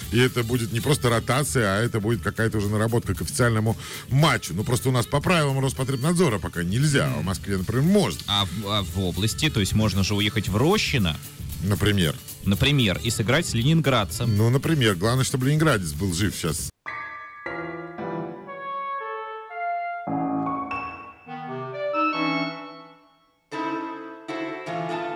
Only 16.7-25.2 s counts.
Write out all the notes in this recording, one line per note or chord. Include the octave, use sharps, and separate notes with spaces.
D6 G#6 A6 B6 C#7
E3 F4 C#5 D6 F6 B6
G1 E3 F3 G3 F#5
C#5
A4
F5
A1
C#6
E7
D#3 B3
C3
D5
D#4 E6
E3 C#4 D4 E5 C#6
C#4 D#4 E4 A4 C5
E4 F#4 A4 C5
A2 E3 A3 F4
A3 B3 F4 G#5 A5